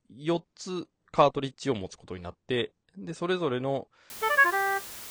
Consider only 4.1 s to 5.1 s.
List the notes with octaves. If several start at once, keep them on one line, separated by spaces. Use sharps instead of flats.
A4
D5
C#5
F4
G4